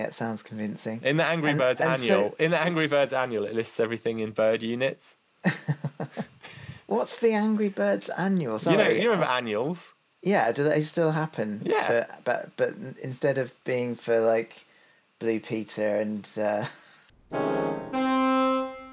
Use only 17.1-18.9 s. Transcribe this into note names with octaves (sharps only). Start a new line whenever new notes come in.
C3 D#3 F3 G#3 A3 C#4
C4